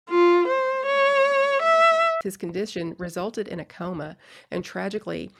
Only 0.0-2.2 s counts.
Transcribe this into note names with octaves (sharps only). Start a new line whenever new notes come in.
F4
C5
C#5
E5